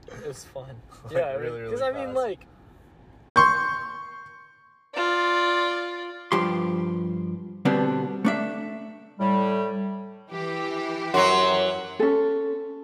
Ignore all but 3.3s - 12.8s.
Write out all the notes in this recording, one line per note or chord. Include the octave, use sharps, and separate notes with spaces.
C6 C#6 G6
F4 D5
G2 F3 G4 C6
B2 D3 G3 B3 C4 D4
A3 D4 E5
A2 G3
E3 G4
F#2 F#3 F#4 C6
C#4 A4